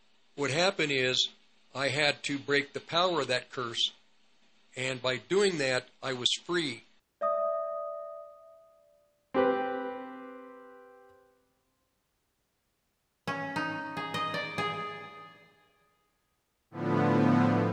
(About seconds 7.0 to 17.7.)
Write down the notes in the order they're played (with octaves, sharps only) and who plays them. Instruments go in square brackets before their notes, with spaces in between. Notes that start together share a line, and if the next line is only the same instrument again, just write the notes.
[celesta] D5 E5 D#6
[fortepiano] C4 G4 B4
[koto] C#4
D#4
G#4
D#5
D5
G#4
[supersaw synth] A2 D3 F3 B3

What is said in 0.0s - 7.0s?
what happened is I had to break the power of that curse, and by doing that, I was free